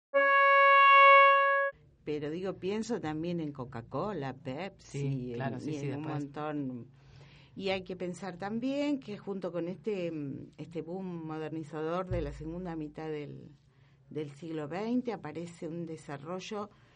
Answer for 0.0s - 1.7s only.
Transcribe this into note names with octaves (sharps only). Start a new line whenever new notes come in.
C#5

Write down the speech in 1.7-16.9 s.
Pero digo, pienso también en Coca-Cola, Pepsi, claro, en, un montón. Y hay que pensar también que junto con este, este boom modernizador de la segunda mitad del, del siglo XX aparece un desarrollo